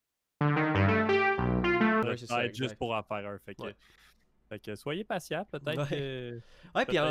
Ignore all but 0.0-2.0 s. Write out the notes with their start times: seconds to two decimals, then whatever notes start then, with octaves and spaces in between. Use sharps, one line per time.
0.41 D3
0.56 D#3
0.75 G2
0.88 A3
1.09 G4
1.38 B1
1.64 F4
1.80 A3